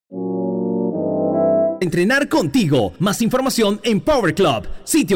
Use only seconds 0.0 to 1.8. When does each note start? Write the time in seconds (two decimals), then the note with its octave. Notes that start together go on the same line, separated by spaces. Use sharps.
0.13 A#2 F#3 A#3 C#4
0.52 D4
0.92 G2 E3 A3 C4 D#4
1.31 E4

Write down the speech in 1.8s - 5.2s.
entrenar contigo. Más información en Power Club, sitio